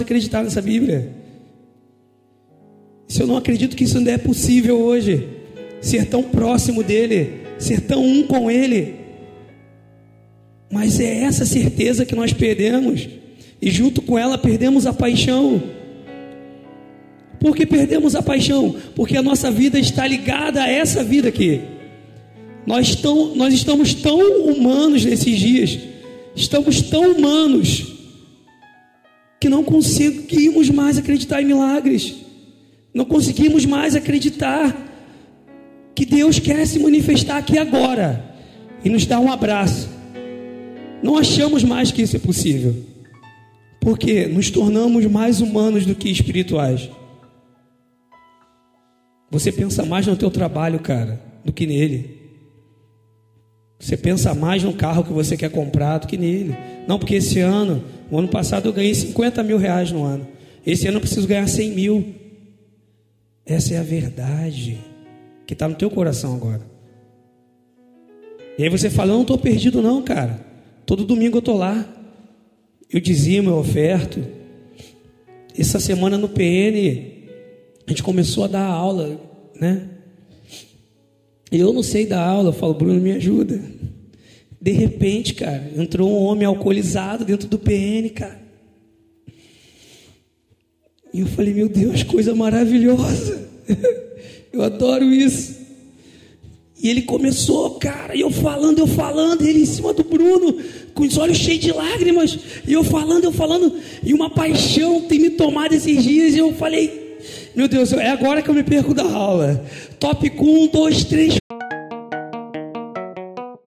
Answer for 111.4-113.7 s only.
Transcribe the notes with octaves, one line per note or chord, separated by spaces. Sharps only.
A#3
F#5
D#3 G#5
A#3
D#3 F#5
A#3
D#3
A#3
F#3 E5
F#3
B3